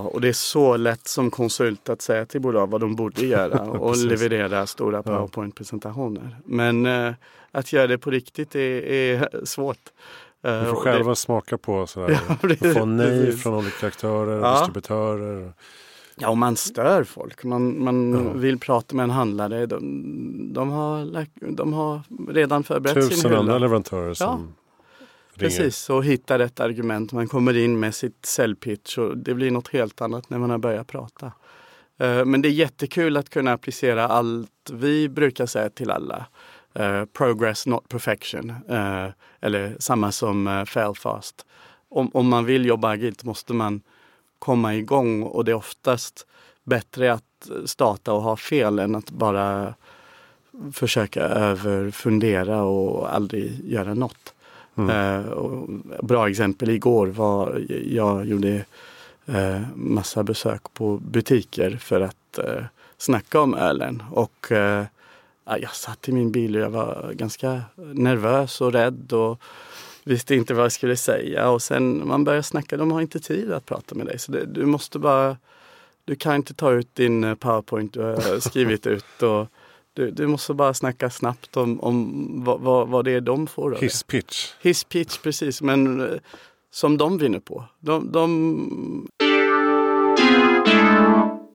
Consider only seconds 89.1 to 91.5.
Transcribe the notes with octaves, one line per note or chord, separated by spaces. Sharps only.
D4 G4 A4
B3 C4 F4 G#4
G#3 A3 D4 E4 A4